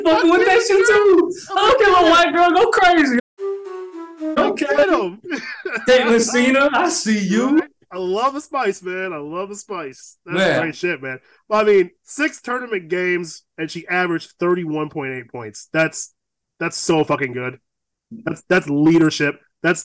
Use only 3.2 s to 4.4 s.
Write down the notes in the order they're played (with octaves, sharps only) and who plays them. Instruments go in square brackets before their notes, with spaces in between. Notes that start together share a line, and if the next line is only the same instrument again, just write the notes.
[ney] G4
F#4
E4
D#4